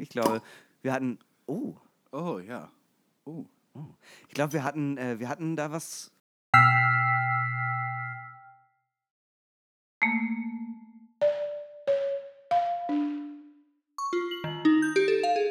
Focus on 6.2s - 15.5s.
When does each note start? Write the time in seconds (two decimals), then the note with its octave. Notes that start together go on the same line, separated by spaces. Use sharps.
6.54 B2 G5 E6 F6 B6 C7
10.02 A3 A#3
11.22 D5
11.87 C#5
12.51 F5
12.89 D4
13.98 C#6
14.13 F4
14.31 F#7
14.44 D#3
14.65 D#4
14.82 G6
14.96 G4
15.08 A4
15.23 F5
15.36 G#4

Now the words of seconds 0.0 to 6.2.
Ich glaube, wir hatten. Oh. Oh, ja. Oh. Ich glaube, wir hatten, äh, wir hatten da was.